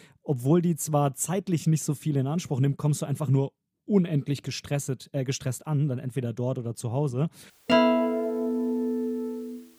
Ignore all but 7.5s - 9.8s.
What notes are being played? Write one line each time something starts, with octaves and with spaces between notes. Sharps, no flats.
B3 E4 A4 F5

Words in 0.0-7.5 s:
Obwohl die zwar zeitlich nicht so viel in Anspruch nimmt, kommst du einfach nur unendlich gestresst, äh, gestresst an, dann entweder dort oder zu Hause.